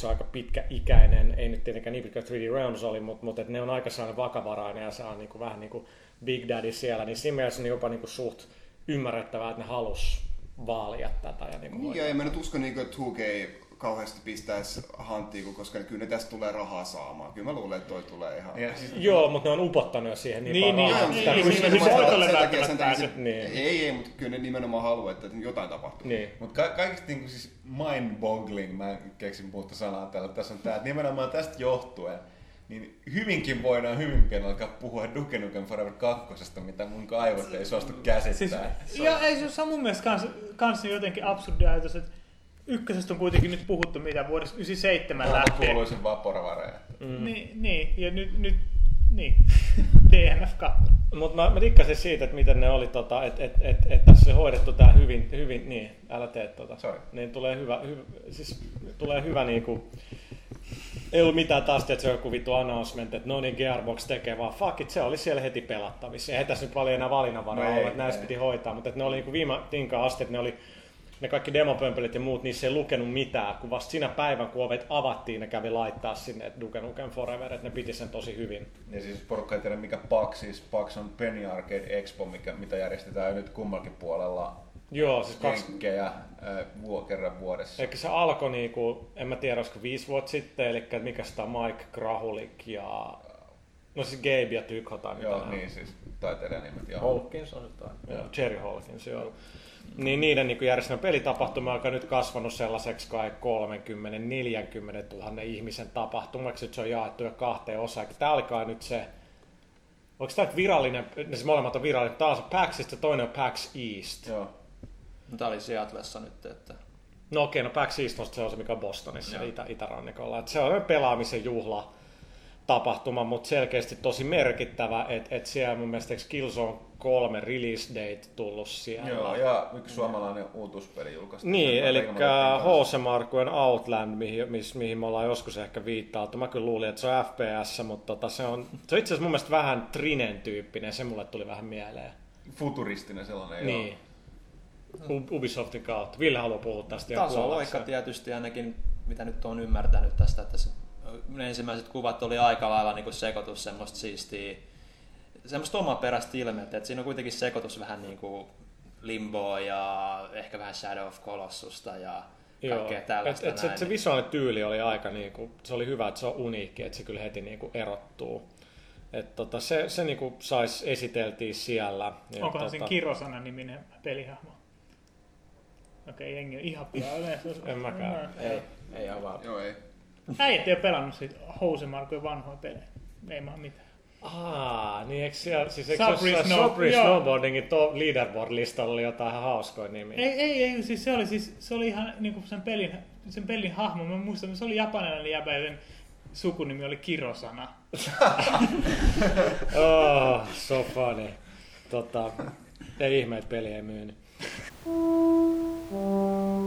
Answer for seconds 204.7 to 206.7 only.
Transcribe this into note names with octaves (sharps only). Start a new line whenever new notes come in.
E4
G3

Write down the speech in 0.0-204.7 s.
on aika pitkäikäinen, ei nyt tietenkään niin pitkä 3D Realms oli, mutta, mutta ne on aika sellainen vakavarainen, ja se on niin kuin, vähän niin kuin Big Daddy siellä, niin siinä mielessä on jopa niin kuin suht ymmärrettävää, että ne halus vaalia tätä. Ja niin kuin Niin, ja en mä nyt usko, niin että 2K kauheasti pistäisi hanttiin, koska kyllä ne tästä tulee rahaa saamaan. Kyllä mä luulen, että toi tulee ihan... ja siis, Joo, mutta ne on upottanut jo siihen niin, Niin, paljon niin, rahaa, niin, niin, niin, niin, niin, niin, takia se- niin. Ei, ei, mutta kyllä ne nimenomaan haluaa, että jotain tapahtuu. niin. Mutta ka- kaikista niin siis mind-boggling, mä en keksin muuta sanaa täällä, tässä on tää, että nimenomaan tästä johtuen, niin hyvinkin voidaan hyvinkin alkaa puhua Duke Nukem Forever 2, mitä mun aivot ei suostu Siis, käsittämään. joo, ei se on mun mielestä kans, kans jotenkin absurdi ajatus, että ykkösestä on kuitenkin nyt puhuttu mitä vuodesta 97 Maailman lähtien. kuuluisin Vaporware. Mm. Niin, niin, ja nyt, nyt niin, DNF 2. Mutta mä, mä dikkasin siitä, että miten ne oli, tota, että et, et, et tässä on hoidettu tää hyvin, hyvin, niin, älä tee tota. Sorry. Niin tulee hyvä, hy, siis tulee hyvä niinku, ei ollut mitään taas, että se on joku vittu announcement, että no niin Gearbox tekee, vaan fuck it, se oli siellä heti pelattavissa. Eihän tässä nyt paljon enää valinnanvaraa No ollut, että näistä ei. piti hoitaa, mutta että ne oli niinku viime tinkaan asti, että ne oli ne kaikki demopömpelit ja muut, niissä ei lukenut mitään, kun vasta sinä päivän, kun ovet avattiin, ne kävi laittaa sinne, että Duke Nukem Forever, että ne piti sen tosi hyvin. Ja siis porukka ei tiedä mikä PAX, siis PAX on Penny Arcade Expo, mikä, mitä järjestetään nyt kummallakin puolella Joo, siis kaksi, jenkkejä vuo, kerran vuodessa. Eli se alkoi, niinku, en mä tiedä, olisiko viisi vuotta sitten, eli mikä sitä on Mike Krahulik ja... No siis Gabe ja Tykho tai mitä Joo, on. niin siis taiteilijan nimet. Joo. Hawkins on jotain. Joo, Jerry Hawkins, joo. Niin niiden niin järjestämä pelitapahtuma, joka on nyt kasvanut sellaiseksi kai 30-40 000 ihmisen tapahtumaksi, että se on jaettu jo kahteen osaan. Tämä alkaa nyt se, onko tämä nyt virallinen, ne se molemmat on virallinen, tämä on se PAX ja toinen on PAX East. Joo. Tämä oli Seattleissa nyt, että No okei, no PAX East on se, on se mikä on Bostonissa, Joo. itä, itärannikolla. Et se on pelaamisen juhla tapahtuma, mutta selkeästi tosi merkittävä, että et siellä mun mielestä Killzone 3 release date tullut siellä. Joo, ja yksi suomalainen uutuuspeli julkaistiin. Niin, eli. H.C. Markuen Outland, mihin, mis, mihin me ollaan joskus ehkä viittailtu. Mä kyllä luulin, että se on FPS, mutta tota, se on, se on itse asiassa mun mielestä vähän Trinen tyyppinen, se mulle tuli vähän mieleen. Futuristinen sellainen, Niin. U- Ubisoftin kautta. Ville haluaa puhua tästä tasoloikka kuollakseen. tietysti ainakin, mitä nyt on ymmärtänyt tästä, että se, ne ensimmäiset kuvat oli aika lailla niin kuin sekoitus semmoista siistiä, semmoista omaperäistä ilmettä, että siinä on kuitenkin sekoitus vähän niin kuin Limboa ja ehkä vähän Shadow of Colossusta ja Joo, kaikkea et, tällaista et se, näin. se visuaalinen tyyli oli aika niinku, se oli hyvä, että se on uniikki, että se kyllä heti niinku erottuu. Et tota, se, se niinku sais esiteltiin siellä. Onkohan tota, siinä Kirosana niminen pelihahmo? Okei, jengi on ihan pian. En mäkään. Ei, ei avaa. Joo, ei. Äijät ei ole pelannut siitä Housemarkujen vanhoja pelejä. Ei maa mitään. Aa, niin eikö siellä, siis eikö jossain Snow- joo. Snowboardingin to, leaderboard-listalla oli jotain ihan hauskoja nimiä? Ei, ei, ei siis se oli, siis, se oli ihan niinku sen pelin, sen pelin hahmo. Mä muistan, se oli japanilainen jäbä ja sen sukunimi oli Kirosana. Oh, so funny. tota, ei ihme, että peli ei myynyt.